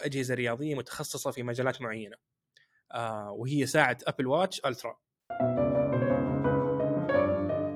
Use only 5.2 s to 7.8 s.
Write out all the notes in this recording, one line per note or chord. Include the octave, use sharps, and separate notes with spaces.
F5
B2 E5
C#2 D5
C#2 D5
B2 C5
C#5
C#2 C5
C#2
C#2 B4
C#2
D3 D#5
F3
C#5
G2 D5
G2
D3 D#5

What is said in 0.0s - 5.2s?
أجهزة رياضية متخصصة في مجالات معينة. وهي ساعة ابل Watch Ultra